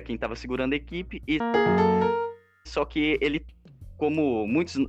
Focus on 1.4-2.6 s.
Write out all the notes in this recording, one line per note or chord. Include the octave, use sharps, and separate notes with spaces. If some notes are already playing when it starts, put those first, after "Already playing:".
Already playing: A#3
G#4
F#2
A4
A#4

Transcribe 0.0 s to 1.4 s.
quem estava segurando a equipe, e